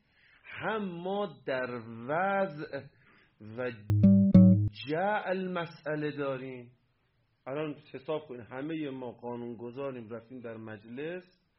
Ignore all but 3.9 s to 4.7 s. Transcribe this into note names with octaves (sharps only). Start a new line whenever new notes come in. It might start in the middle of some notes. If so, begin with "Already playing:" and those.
Already playing: G#2
G3
G#2 F#3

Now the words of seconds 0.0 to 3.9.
هم ما در وضع و